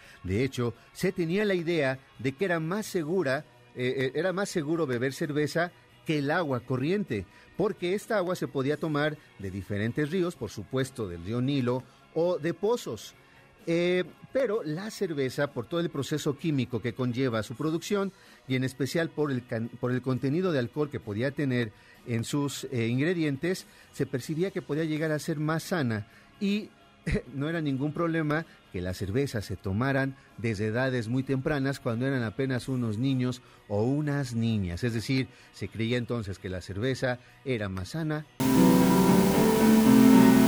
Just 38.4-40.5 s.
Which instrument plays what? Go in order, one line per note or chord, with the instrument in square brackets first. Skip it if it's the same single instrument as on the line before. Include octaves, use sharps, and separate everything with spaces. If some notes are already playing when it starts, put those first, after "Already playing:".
Already playing: [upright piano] D2 C3 G3
[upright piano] E3 [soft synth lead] F#3
[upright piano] G3
D2
[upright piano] D2 [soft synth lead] A3
[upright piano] D2
C3
F#3